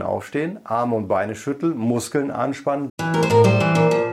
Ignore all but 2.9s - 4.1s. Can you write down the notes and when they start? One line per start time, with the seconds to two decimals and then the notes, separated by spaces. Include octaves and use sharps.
2.99 E3
3.14 A2 A#4
3.23 C5
3.30 A2 A#4
3.44 G3 C5
3.60 E3
3.75 A#2
3.91 F3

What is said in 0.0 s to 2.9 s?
aufstehen, Arme und Beine schütteln, Muskeln anspannen,